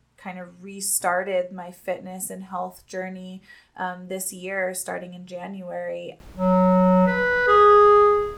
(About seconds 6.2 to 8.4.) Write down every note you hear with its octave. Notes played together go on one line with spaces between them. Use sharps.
F#3
B4
G#4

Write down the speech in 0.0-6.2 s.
kind of restarted my fitness and health journey um, this year, starting in January,